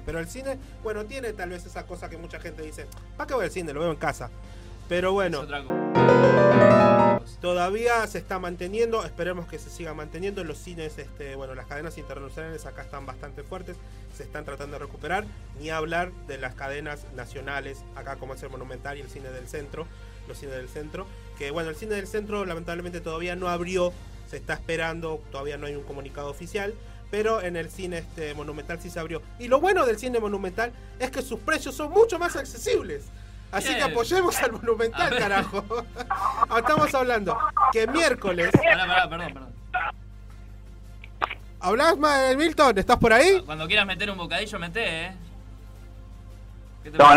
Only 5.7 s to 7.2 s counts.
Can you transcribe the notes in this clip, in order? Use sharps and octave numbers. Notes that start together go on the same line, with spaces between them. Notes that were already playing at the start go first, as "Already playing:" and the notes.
Already playing: D#3 F#3 A#3 C5
C3 F3 G#3 B3 A#4
B4
C5
D5
A#2 G3 B3 D5
D#5
E5
G#5
A#5